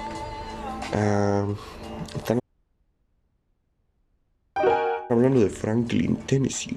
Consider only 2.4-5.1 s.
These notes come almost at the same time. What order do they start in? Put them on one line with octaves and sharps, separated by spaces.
G5 D#5 F#4 A#4 G#5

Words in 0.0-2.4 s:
Ah, están